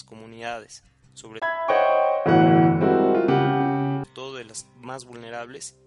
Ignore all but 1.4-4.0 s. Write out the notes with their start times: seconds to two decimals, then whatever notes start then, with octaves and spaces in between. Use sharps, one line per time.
1.42 E5 B5 G#6
1.68 C5 C#5 D#5 F#5 G5 C#6
2.26 G1 A2 E3 F#4 F#5
2.80 G3 G#3 C4 E4 F#4 A#4
3.15 F4
3.28 C#3 G4 F#5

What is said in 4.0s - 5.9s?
todo de las más vulnerables